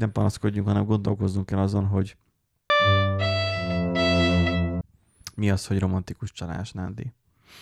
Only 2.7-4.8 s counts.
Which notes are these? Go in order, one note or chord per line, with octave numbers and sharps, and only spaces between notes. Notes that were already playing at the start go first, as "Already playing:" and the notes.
Already playing: D5
G2
E5
F2
E5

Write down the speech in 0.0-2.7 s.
nem panaszkodjunk, hanem gondolkozzunk el azon, hogy